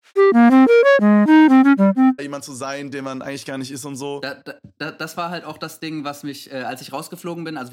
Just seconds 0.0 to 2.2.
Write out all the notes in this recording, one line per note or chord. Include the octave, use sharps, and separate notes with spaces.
G4
A#3
C4
A#4
C#5
G#3
D#4
C4
C#4
G3
C4